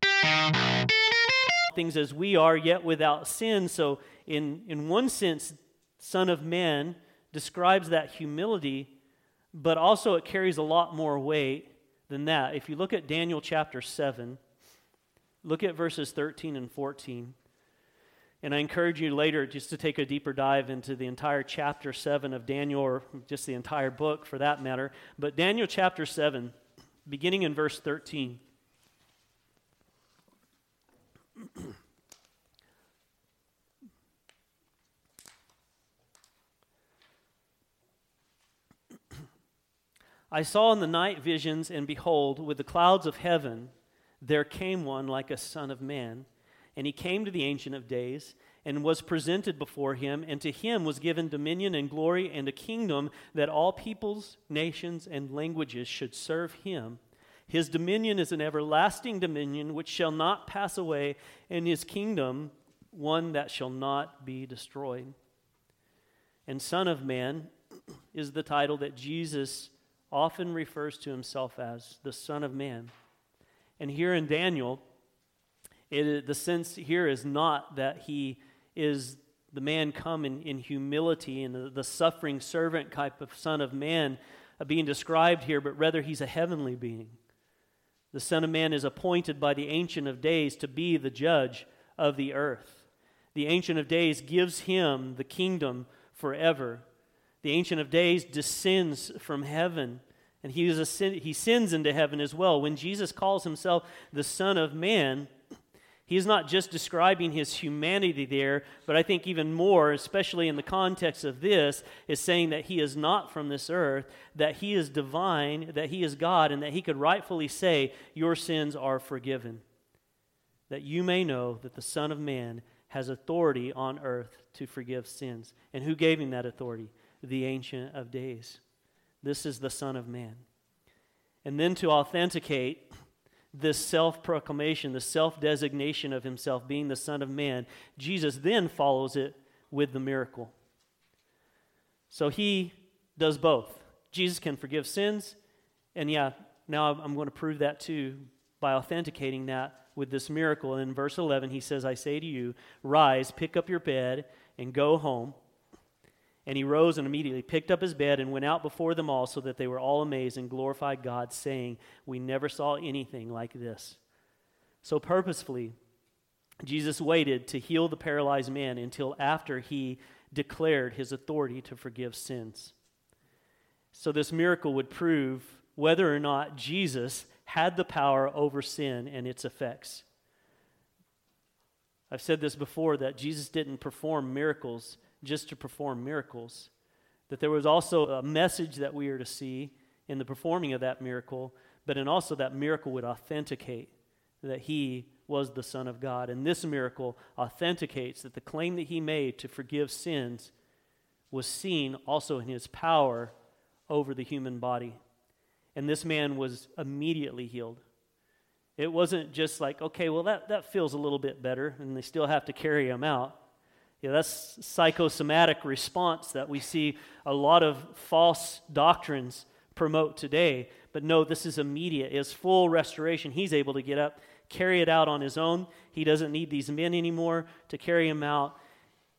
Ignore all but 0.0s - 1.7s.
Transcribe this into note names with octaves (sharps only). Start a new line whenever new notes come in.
G4
D#3
B1
A4
A#4
C5
F5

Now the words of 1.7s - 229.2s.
things as we are, yet without sin. So, in, in one sense, Son of Man describes that humility, but also it carries a lot more weight than that. If you look at Daniel chapter 7, Look at verses 13 and 14. And I encourage you later just to take a deeper dive into the entire chapter 7 of Daniel, or just the entire book for that matter. But Daniel chapter 7, beginning in verse 13. I saw in the night visions, and behold, with the clouds of heaven, there came one like a son of man. And he came to the Ancient of Days and was presented before him, and to him was given dominion and glory and a kingdom that all peoples, nations, and languages should serve him. His dominion is an everlasting dominion which shall not pass away, and his kingdom one that shall not be destroyed. And Son of Man is the title that Jesus often refers to himself as the Son of Man. And here in Daniel, it, the sense here is not that he is the man come in, in humility and the, the, suffering servant type of son of man uh, being described here, but rather he's a heavenly being. The Son of Man is appointed by the Ancient of Days to be the judge of the earth. The Ancient of Days gives him the kingdom forever. The Ancient of Days descends from heaven, and he, is sin, he sins into heaven as well. When Jesus calls himself the Son of Man, he is not just describing his humanity there, but I think even more, especially in the context of this, is saying that he is not from this earth, that he is divine, that he is God, and that he could rightfully say, Your sins are forgiven. That you may know that the Son of Man has authority on earth to forgive sins. And who gave him that authority? The Ancient of Days. This is the Son of Man. And then to authenticate this self proclamation, the self designation of himself being the Son of Man, Jesus then follows it with the miracle. So he does both. Jesus can forgive sins, and yeah, now I'm going to prove that too by authenticating that with this miracle. And in verse 11, he says, I say to you, rise, pick up your bed, and go home. And he rose and immediately picked up his bed and went out before them all, so that they were all amazed and glorified God, saying, We never saw anything like this. So purposefully, Jesus waited to heal the paralyzed man until after he declared his authority to forgive sins. So this miracle would prove whether or not Jesus had the power over sin and its effects. I've said this before that Jesus didn't perform miracles just to perform miracles, that there was also a message that we are to see in the performing of that miracle, but in also that miracle would authenticate that he was the Son of God. And this miracle authenticates that the claim that he made to forgive sins was seen also in his power over the human body. And this man was immediately healed. It wasn't just like, okay, well, that, that feels a little bit better, and they still have to carry him out. Yeah, that's psychosomatic response that we see a lot of false doctrines promote today. But no, this is immediate. It's full restoration. He's able to get up, carry it out on his own. He doesn't need these men anymore to carry him out.